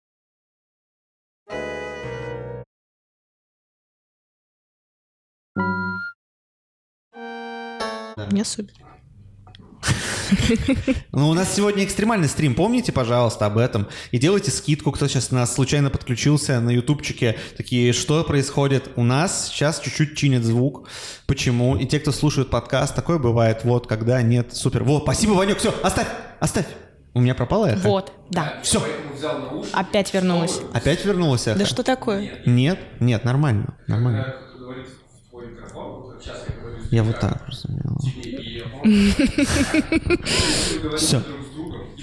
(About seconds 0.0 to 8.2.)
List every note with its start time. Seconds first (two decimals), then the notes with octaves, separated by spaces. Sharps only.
1.50 D2 G#3 G#4 B4 D#5 E5
2.03 B1 G#4 A#4
5.56 G2 F#3 B5 F6
7.15 A#3 G5
7.80 A3 A4 C#5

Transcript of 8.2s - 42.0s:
да. У меня супер. Ну, у нас сегодня экстремальный стрим, помните, пожалуйста, об этом. И делайте скидку, кто сейчас нас случайно подключился на ютубчике. Такие, что происходит? У нас сейчас чуть-чуть чинит звук. Почему? И те, кто слушают подкаст, такое бывает, вот, когда нет, супер. Вот, спасибо, Ванек, все, оставь, оставь. У меня пропало эхо? Вот, да. Все. Опять вернулась. опять вернулось эхо? Да что такое? Нет, нет, нормально, нормально. Когда кто-то говорит в твой микрофон, как сейчас я Я вот так просто